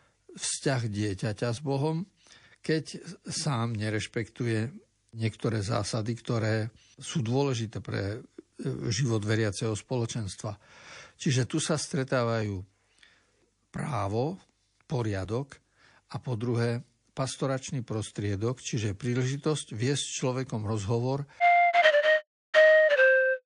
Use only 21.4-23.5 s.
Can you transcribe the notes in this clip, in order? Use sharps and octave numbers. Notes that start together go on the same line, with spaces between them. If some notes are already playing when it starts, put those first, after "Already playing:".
Already playing: F5
F5
D#5
D5
D#5
D#5
D5
C5